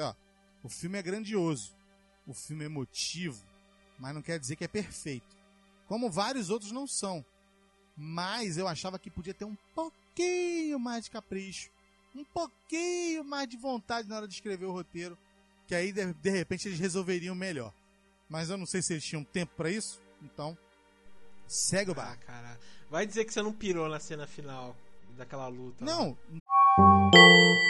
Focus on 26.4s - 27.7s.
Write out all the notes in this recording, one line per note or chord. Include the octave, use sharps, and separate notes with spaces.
G5 C#6
F#2 G3
F3 A4 A#4 B6 G7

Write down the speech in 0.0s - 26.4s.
ó, o filme é grandioso. O filme é emotivo. Mas não quer dizer que é perfeito. Como vários outros não são. Mas eu achava que podia ter um pouquinho mais de capricho. Um pouquinho mais de vontade na hora de escrever o roteiro. Que aí, de, de repente, eles resolveriam melhor. Mas eu não sei se eles tinham tempo para isso. Então, segue o barco. Ah, cara. Vai dizer que você não pirou na cena final daquela luta. Não, não